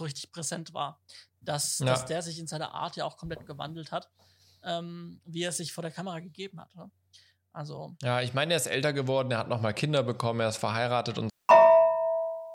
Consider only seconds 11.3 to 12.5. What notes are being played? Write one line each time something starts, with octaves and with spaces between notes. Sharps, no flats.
E5 A#5 B5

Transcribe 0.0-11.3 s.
richtig präsent war, dass, ja. dass der sich in seiner Art ja auch komplett gewandelt hat, ähm, wie er sich vor der Kamera gegeben hat. Ne? Also. Ja, ich meine, er ist älter geworden, er hat nochmal Kinder bekommen, er ist verheiratet und